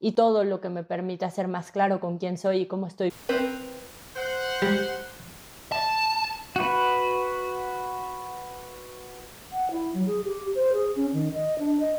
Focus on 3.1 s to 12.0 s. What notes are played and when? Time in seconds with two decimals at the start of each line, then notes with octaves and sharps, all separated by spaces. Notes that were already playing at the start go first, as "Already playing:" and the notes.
3.29 C4 A#4 B4
4.16 C5 F#5
4.62 G3
5.72 A5
6.56 F#4 B4
9.52 F#5
9.71 E4
9.94 F#3
10.07 G#4
10.24 G4
10.55 C5
10.73 G#4
10.96 C#4
11.13 D#3
11.34 D#5
11.59 D4
11.80 D#5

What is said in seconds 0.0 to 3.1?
Y todo lo que me permita ser más claro con quién soy y cómo estoy